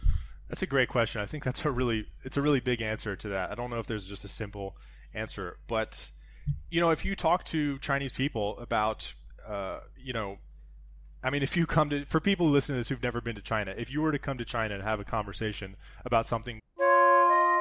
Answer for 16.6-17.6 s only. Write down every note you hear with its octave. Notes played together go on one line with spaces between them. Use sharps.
F4 C#5
D#5